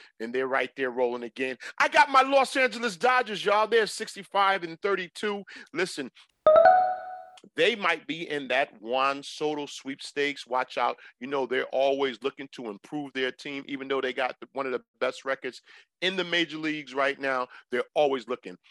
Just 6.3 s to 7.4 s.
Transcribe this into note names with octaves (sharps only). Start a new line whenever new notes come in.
D#5
E5
F#5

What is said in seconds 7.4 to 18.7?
they might be in that Juan Soto sweepstakes. Watch out. You know they're always looking to improve their team, even though they got one of the best records in the major leagues right now. They're always looking.